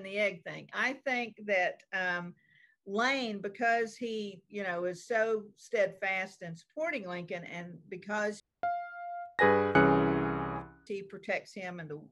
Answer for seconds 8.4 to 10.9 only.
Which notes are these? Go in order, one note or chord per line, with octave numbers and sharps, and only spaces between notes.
F5
G2 G#4 B4 G#5 A#6
C2 E3 C#4 G#4 F#6 C#7